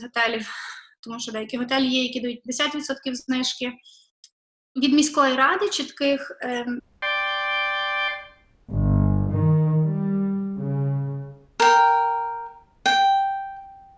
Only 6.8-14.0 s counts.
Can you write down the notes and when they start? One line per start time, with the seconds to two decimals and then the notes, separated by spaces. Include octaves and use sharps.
7.02 D5 G5 C6
8.71 G1
9.31 D#3
9.83 G3
10.57 C#3
11.60 A#4 G5
12.86 G5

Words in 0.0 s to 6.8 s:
готелів, тому що деякі готелі є, які дають 50% знижки від міської ради чітких е,